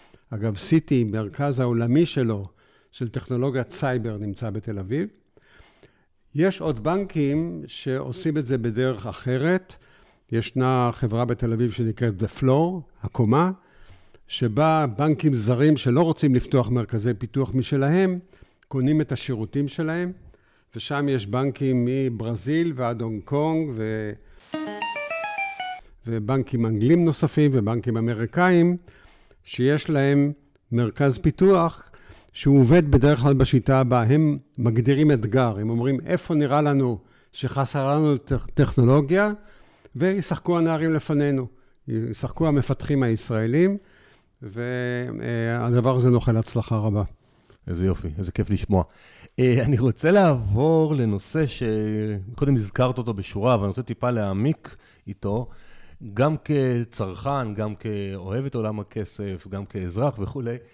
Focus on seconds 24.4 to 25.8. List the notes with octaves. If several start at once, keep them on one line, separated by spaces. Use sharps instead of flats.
D#4
G#3
A#5
D5
E5
G#5
G5
F#5